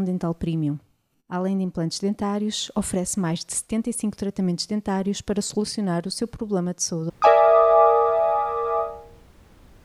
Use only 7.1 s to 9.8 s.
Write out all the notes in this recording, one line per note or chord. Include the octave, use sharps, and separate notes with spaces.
A#4 D5 E5 G#5 D6 D#6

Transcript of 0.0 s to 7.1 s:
dental Premium. Além de implantes dentários, oferece mais de 75 tratamentos dentários para solucionar o seu problema de saúde